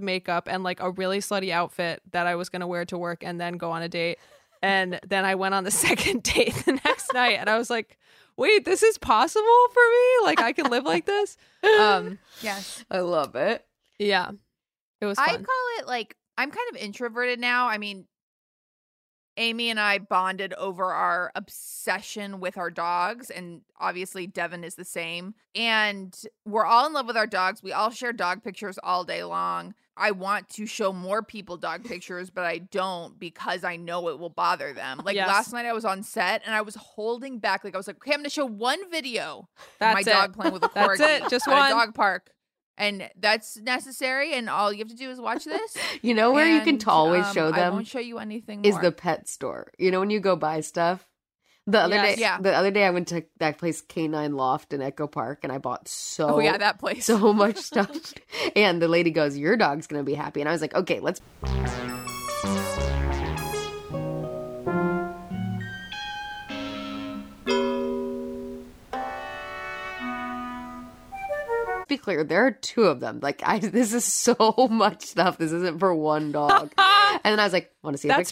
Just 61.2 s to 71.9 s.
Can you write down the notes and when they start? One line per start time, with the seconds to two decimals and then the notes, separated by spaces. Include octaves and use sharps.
61.42 C2
61.64 B2
61.88 E7
62.07 C#6
62.28 D5
62.43 G2
62.56 C#5
62.77 C#2
63.09 C#3
63.21 D#2
63.36 G#5
63.53 G#4
63.90 B2 D#3 D#4 C#5
64.23 D#5
64.67 F3 F#3 D#4 F4
65.31 A2 F#3 F#5
65.61 G6 A#6
65.93 G#5
66.50 G#3 C#4 C5 E6
67.46 B3 G4 A#4 C#5 B5
68.93 C4 F#4 A4 D5 E5
70.00 B3 E4
71.13 G5
71.29 D5
71.46 A#4
71.65 F#4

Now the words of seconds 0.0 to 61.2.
makeup and like a really slutty outfit that I was gonna wear to work and then go on a date. And then I went on the second date the next night and I was like, wait, this is possible for me? Like I can live like this? Um Yes. I love it. yeah. It was I call it like I'm kind of introverted now. I mean, Amy and I bonded over our obsession with our dogs, and obviously Devin is the same. And we're all in love with our dogs. We all share dog pictures all day long. I want to show more people dog pictures, but I don't because I know it will bother them. Like Yes. last night, I was on set and I was holding back. Like I was like, okay, I'm going to show one video of That's my it. dog playing with a That's it. Just at a one. dog park. And that's necessary, and all you have to do is watch this. You know where you can t- always um, show I them won't show you anything is more. the pet store. You know when you go buy stuff. The other Yes. day, Yeah. the other day I went to that place Canine Loft in Echo Park, and I bought so Oh, yeah, that place. so much stuff. and the lady goes, "Your dog's gonna be happy." And I was like, "Okay, let's